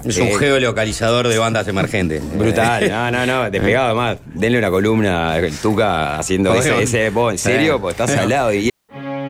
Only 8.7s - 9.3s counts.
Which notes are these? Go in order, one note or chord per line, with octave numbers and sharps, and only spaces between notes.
C#3 C#4